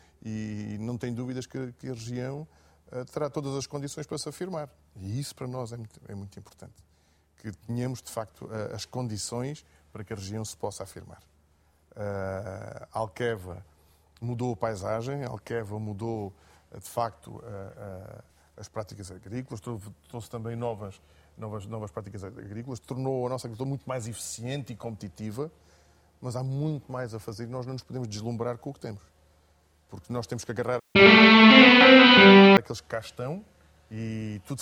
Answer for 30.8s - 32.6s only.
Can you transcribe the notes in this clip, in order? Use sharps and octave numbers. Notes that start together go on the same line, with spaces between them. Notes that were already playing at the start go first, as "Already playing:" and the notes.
G3
A3
C4
B3
C4
B3
G3